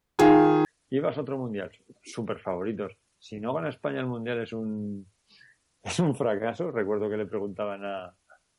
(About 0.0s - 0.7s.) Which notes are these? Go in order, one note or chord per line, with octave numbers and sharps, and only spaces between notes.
D#3 F4 G#4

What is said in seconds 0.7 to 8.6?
Ibas a otro mundial, súper favoritos. Si no gana España el mundial es un, es un fracaso. Recuerdo que le preguntaban a,